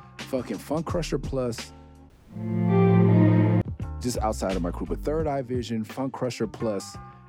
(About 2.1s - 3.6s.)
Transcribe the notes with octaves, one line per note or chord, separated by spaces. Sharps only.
A2 F3
G4
D#4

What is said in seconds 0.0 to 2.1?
fucking Funcrusher Plus,